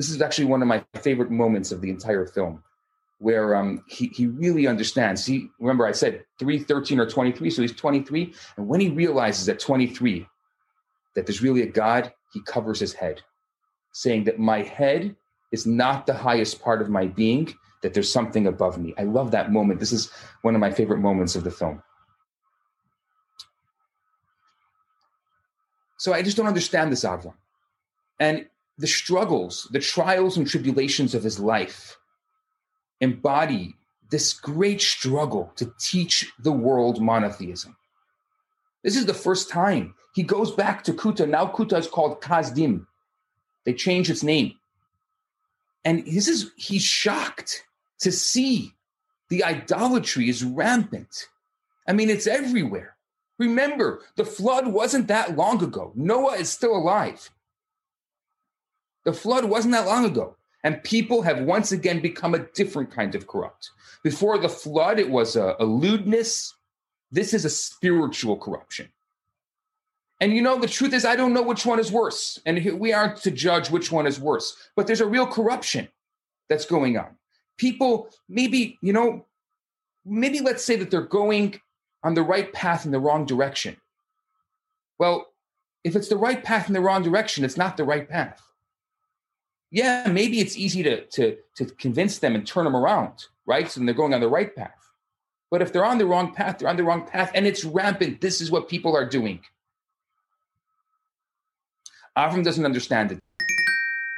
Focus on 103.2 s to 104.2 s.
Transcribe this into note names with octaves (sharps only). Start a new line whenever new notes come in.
A#6
D7
A#6
G6